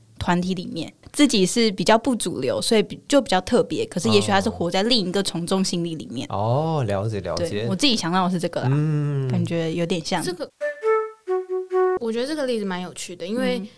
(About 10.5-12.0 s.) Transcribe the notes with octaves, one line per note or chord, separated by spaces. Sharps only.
D5
A4
F#4
F#4
F#4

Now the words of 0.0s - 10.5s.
团体里面。自己是比较不主流，所以就比较特别。可是也许他是活在另一个从众心理里面。哦，了解了解。我自己想到的是这个啦，嗯，感觉有点像这个。